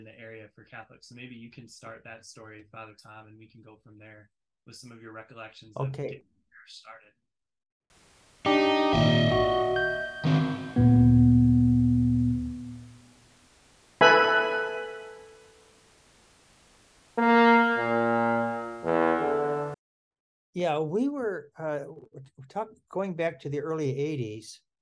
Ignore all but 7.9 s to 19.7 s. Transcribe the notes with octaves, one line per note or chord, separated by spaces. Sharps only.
D4 D#4 G4
G#1 A#2 D#5 E5
F#4
G6
D#3 C4
D2 A#2 B3
A4 B4 E5 G#5 B5
A#3
A#2
E2
D3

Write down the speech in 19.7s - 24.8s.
Yeah, we were uh, talk, going back to the early '80s.